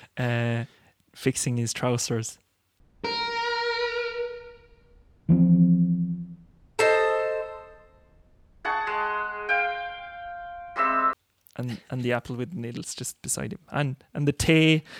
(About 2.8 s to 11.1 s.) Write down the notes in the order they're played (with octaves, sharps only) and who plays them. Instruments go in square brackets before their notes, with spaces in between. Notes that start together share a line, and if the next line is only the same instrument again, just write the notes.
[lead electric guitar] A#4
[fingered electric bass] E3 F3 G#3 C4
[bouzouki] A4 C5 D#5
[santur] G#4 F#5 A5 C#6
G#3
F5 G5
G3 G#3 C4 E5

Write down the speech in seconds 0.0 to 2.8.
uh, fixing his trousers,